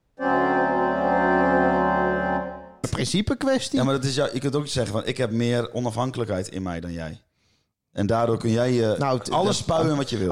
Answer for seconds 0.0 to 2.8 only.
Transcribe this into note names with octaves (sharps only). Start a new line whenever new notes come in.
D2 F#3 C4 C#4 C5 D5